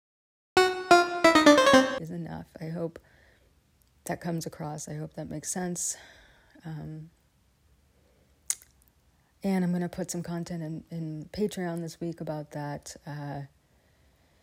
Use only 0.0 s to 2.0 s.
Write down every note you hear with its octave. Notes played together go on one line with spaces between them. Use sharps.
F#4 F#5
F4 F5
E4 E5
D#4 D#5
D4 D5
C5
C#5
C4 C5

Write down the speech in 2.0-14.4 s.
is enough. I hope that comes across. I hope that makes sense. Um, and I'm going to put some content in, in Patreon this week about that. Uh,